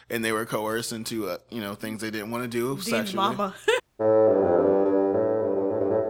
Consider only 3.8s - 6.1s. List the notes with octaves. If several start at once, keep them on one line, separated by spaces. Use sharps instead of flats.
A2
G2
F2
G2
G2
A2
G2
G2
A2
G2
A2